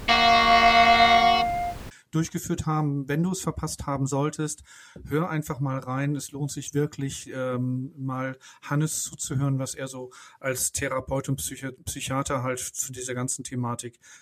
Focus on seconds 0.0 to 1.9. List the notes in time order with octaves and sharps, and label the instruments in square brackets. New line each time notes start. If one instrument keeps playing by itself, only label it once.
[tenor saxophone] A#3 [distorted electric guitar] F#4 [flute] F5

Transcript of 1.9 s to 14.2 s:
durchgeführt haben. Wenn du es verpasst haben solltest, hör einfach mal rein. Es lohnt sich wirklich, ähm, mal Hannes zuzuhören, was er so als Therapeut und Psychi Psychiater halt zu dieser ganzen Thematik